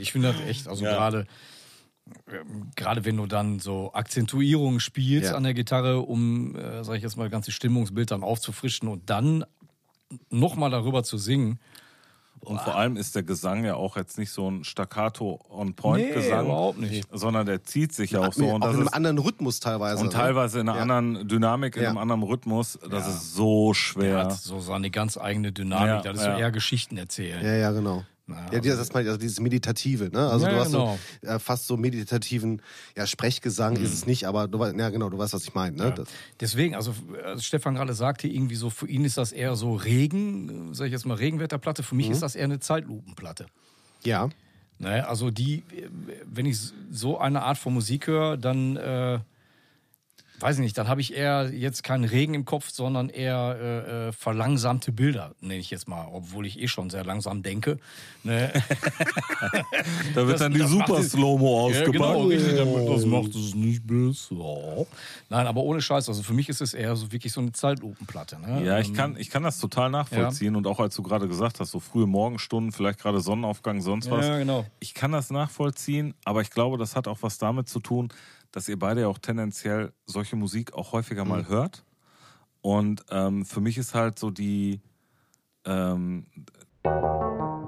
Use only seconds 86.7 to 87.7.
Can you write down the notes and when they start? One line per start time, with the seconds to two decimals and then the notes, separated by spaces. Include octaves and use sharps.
86.85 D#2 F#4
87.03 D#2
87.21 A3
87.40 D#3